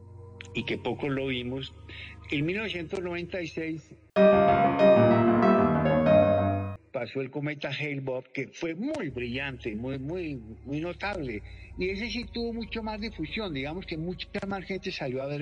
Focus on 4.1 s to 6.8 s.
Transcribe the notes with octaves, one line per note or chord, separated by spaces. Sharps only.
G3 D#5
C#2
C#2
C#2
G3 D#5
A#2
A#2 E5
B1
G3 E5
D#2
D#2
D#2 C#5
G2 D#5
G2
G2